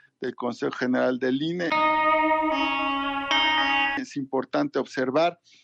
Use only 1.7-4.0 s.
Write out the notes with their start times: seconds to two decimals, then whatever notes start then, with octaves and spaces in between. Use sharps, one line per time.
1.72 D#4
2.52 C#4
3.31 D#4
3.58 C#4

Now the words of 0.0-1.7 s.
del Consejo General del INE.